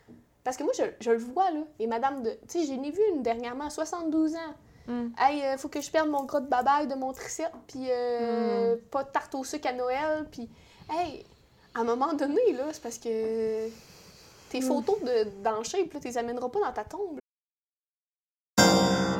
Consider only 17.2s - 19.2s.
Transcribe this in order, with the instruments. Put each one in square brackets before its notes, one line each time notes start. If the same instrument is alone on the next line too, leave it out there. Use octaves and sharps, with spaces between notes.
[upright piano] F#1 C2 [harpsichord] C5 F5 G5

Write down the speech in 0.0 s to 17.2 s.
Parce que moi, je, je le vois, là. Et madame de. Tu sais, j'en ai vu une dernièrement, 72 ans. Mm. Hey, il euh, faut que je perde mon gras de babaille de mon triceps, puis euh, mm. pas de tarte au sucre à Noël, puis. Hey, à un moment donné, là, c'est parce que tes mm. photos de, dans le shape, tu les amèneras pas dans ta tombe.